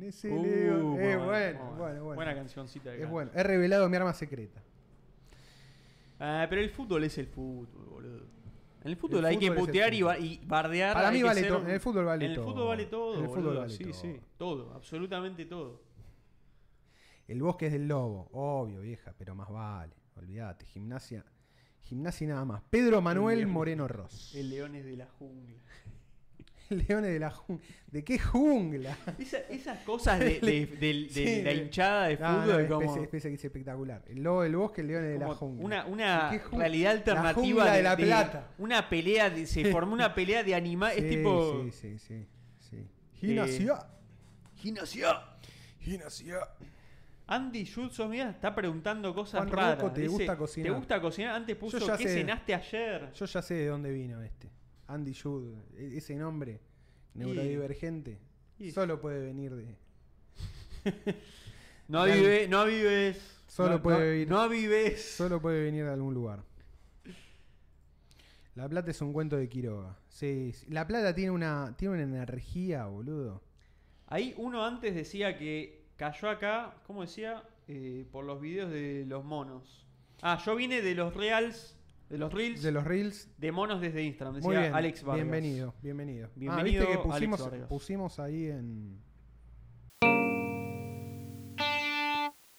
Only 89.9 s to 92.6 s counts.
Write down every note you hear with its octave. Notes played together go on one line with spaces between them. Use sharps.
G2 A#2 C#3 A#3 D7 E7
D4